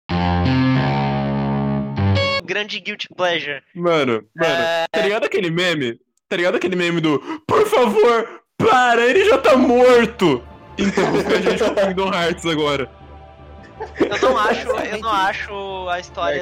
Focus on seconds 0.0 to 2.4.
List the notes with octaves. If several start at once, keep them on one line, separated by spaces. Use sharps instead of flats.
F2
C3
C#2
G2
C#5